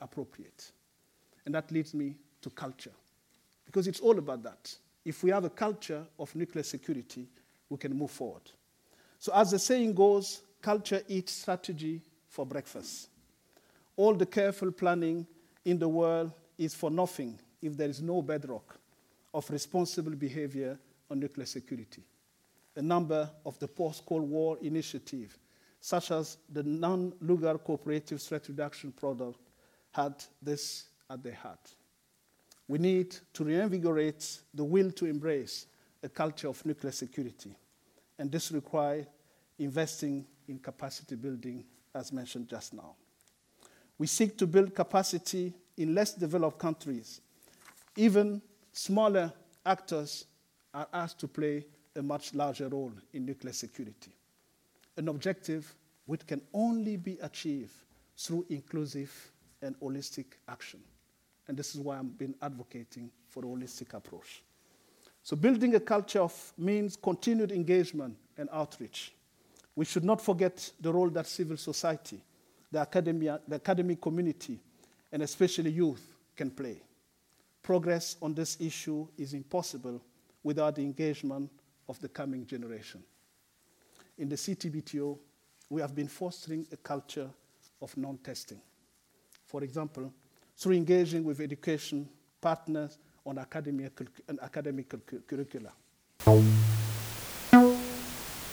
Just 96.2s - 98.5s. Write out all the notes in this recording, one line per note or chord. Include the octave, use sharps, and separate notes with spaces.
A2
B3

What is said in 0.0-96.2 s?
appropriate. And that leads me to culture, because it's all about that. If we have a culture of nuclear security, we can move forward. So, as the saying goes, culture eats strategy for breakfast all the careful planning in the world is for nothing if there is no bedrock of responsible behavior on nuclear security. A number of the post Cold War initiatives, such as the Nunn-Lugar Cooperative Threat Reduction Product, had this at their heart. We need to reinvigorate the will to embrace a culture of nuclear security, and this requires investing in capacity building, as mentioned just now. We seek to build capacity in less developed countries. Even smaller actors are asked to play a much larger role in nuclear security, an objective which can only be achieved through inclusive and holistic action. And this is why I've been advocating for a holistic approach. So, building a culture of means continued engagement and outreach. We should not forget the role that civil society, the, academia, the academic community, and especially youth can play. Progress on this issue is impossible without the engagement of the coming generation. In the CTBTO, we have been fostering a culture of non testing. For example, through engaging with education partners on academic, academic curricula.